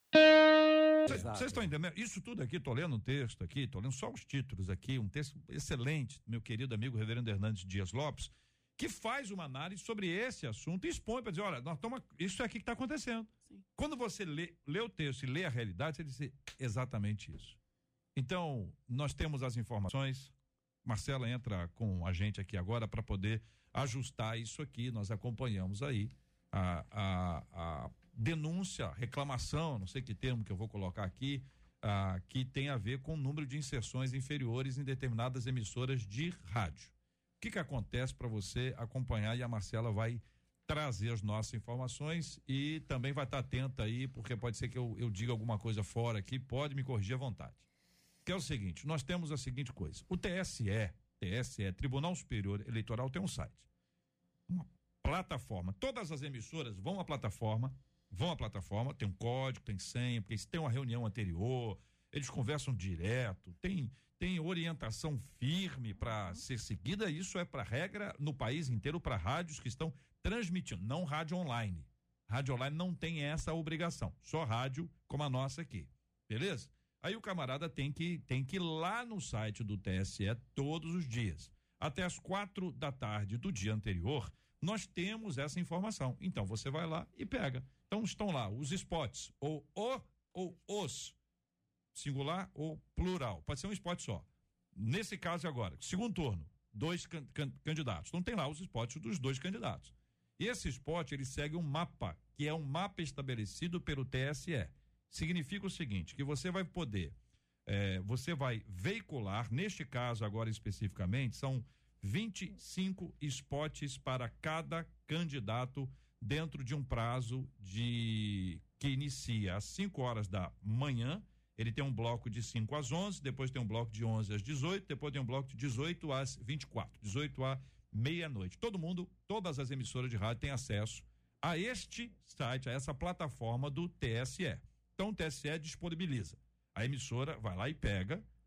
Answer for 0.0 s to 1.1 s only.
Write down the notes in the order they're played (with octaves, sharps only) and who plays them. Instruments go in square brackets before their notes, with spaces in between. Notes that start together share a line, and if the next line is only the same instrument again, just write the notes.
[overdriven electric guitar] D#4